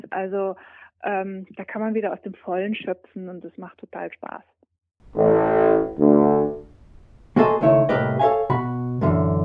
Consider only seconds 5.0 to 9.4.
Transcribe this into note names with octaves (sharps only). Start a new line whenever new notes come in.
A1
D2
A#3 F#4 G#4 A4 C5 D#5
C#2 D#3 A3 E4 C#5
C2 A2 A#3 G4 B4 D#5
A4 C#5 E5 F5 G#5
B2 F#4 B5
F#2 A#2 D3 E3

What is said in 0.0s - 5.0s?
Also ähm, da kann man wieder aus dem Vollen schöpfen und das macht total Spaß.